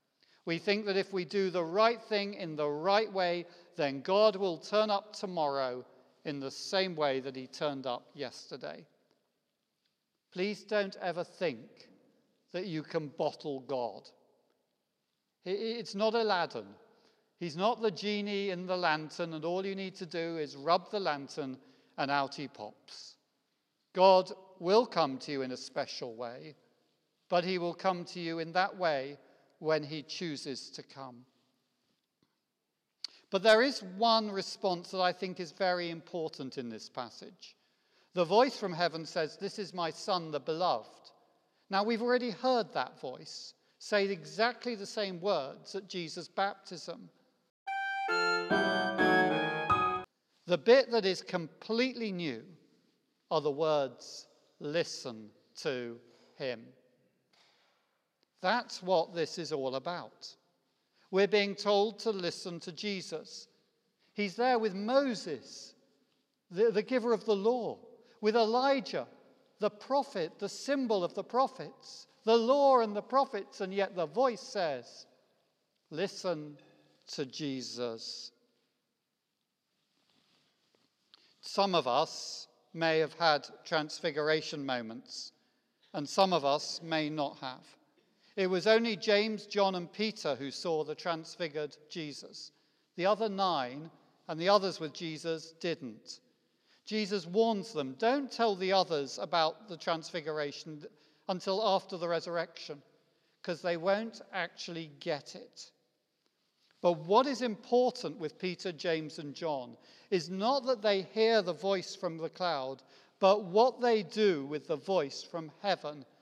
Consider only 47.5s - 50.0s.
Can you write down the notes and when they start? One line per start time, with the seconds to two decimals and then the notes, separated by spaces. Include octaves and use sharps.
47.67 G5
48.09 F3 F4 A4 F6
48.51 B2 F#3 G3 E4 G4 G6
48.99 E3 F#3 A3 D#4 G#6
49.30 D#3 G#5
49.70 F#3 D#6